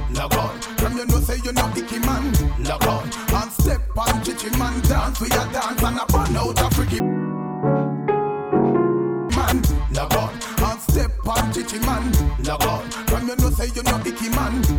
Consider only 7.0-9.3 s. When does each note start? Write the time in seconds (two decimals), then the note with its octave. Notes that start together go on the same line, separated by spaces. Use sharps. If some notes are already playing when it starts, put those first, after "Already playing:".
Already playing: D#3 G3 B3 D4 F#4
7.63 D3 F#3 A3 C#4
8.08 G#4
8.52 C#3 E3 G3 A#3 F#4
8.74 F4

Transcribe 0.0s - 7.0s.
log on. From you know say you know icky man log on. And step on chichi man Dance we a dance and a burn out a freaky